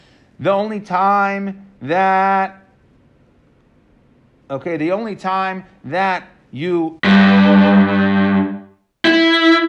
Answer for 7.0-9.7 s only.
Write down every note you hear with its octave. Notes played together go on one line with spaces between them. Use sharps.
G2
E4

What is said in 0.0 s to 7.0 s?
The only time that okay, the only time that you